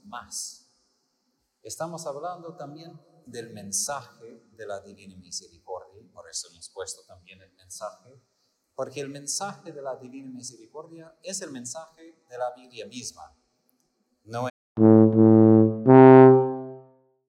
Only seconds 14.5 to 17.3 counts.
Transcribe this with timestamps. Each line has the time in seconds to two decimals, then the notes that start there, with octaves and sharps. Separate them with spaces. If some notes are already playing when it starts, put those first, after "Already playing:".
14.79 A2
15.14 A2
15.87 C3